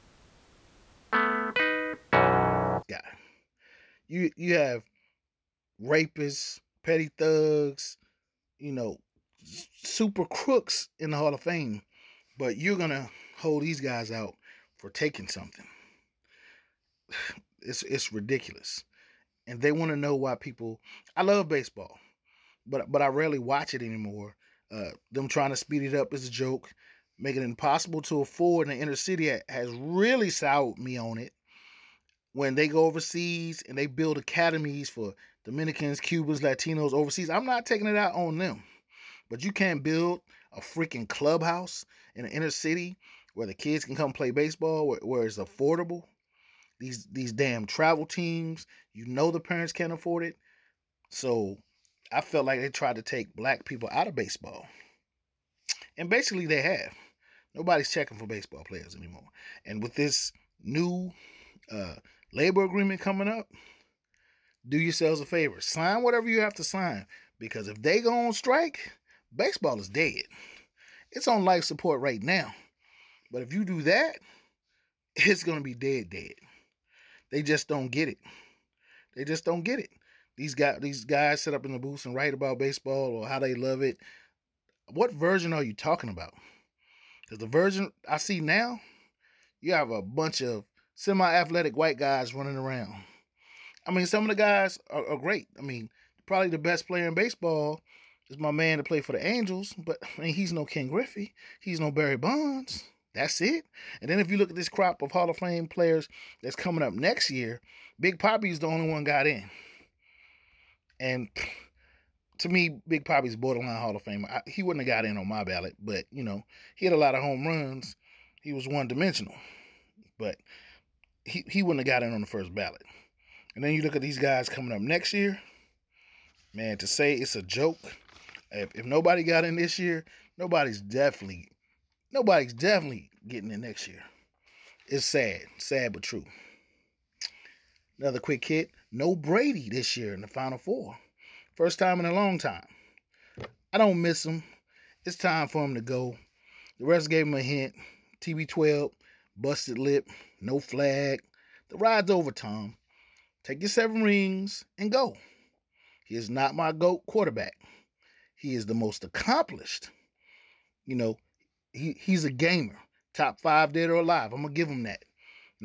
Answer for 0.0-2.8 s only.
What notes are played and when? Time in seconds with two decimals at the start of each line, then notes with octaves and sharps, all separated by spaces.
1.13 A3 B3
1.56 D#4 B4
2.13 B1 F#2 E3 C#4 F#4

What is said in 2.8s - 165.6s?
guy? You you have rapists, petty thugs, you know, super crooks in the Hall of Fame, but you're gonna hold these guys out for taking something it's it's ridiculous. And they want to know why people I love baseball, but but I rarely watch it anymore. Uh, them trying to speed it up is a joke. Making it impossible to afford in the inner city has really soured me on it. When they go overseas and they build academies for Dominicans, Cubans, Latinos overseas, I'm not taking it out on them. But you can't build a freaking clubhouse in the inner city where the kids can come play baseball, where, where it's affordable these these damn travel teams. You know the parents can't afford it. So I felt like they tried to take black people out of baseball. And basically they have. Nobody's checking for baseball players anymore. And with this new uh, labor agreement coming up, do yourselves a favor. Sign whatever you have to sign. Because if they go on strike, baseball is dead. It's on life support right now. But if you do that, it's going to be dead, dead. They just don't get it. They just don't get it. These guys, these guys sit up in the booth and write about baseball or how they love it. What version are you talking about? Because the version I see now, you have a bunch of semi-athletic white guys running around. I mean, some of the guys are, are great. I mean, probably the best player in baseball is my man to play for the Angels, but I mean, he's no Ken Griffey. He's no Barry Bonds. That's it. And then if you look at this crop of Hall of Fame players that's coming up next year, Big Papi is the only one got in. And to me, Big Papi's borderline Hall of Fame. He wouldn't have got in on my ballot, but you know, he had a lot of home runs. He was one dimensional, but he he wouldn't have got in on the first ballot. And then you look at these guys coming up next year. Man, to say it's a joke, if, if nobody got in this year, nobody's definitely nobody's definitely getting in next year. It's sad, sad but true. Another quick hit. No Brady this year in the Final Four. First time in a long time. I don't miss him. It's time for him to go. The rest gave him a hint. TB12, busted lip, no flag. The ride's over, Tom. Take your seven rings and go. He is not my GOAT quarterback. He is the most accomplished. You know, he, he's a gamer. Top five dead or alive. I'm to give him that. You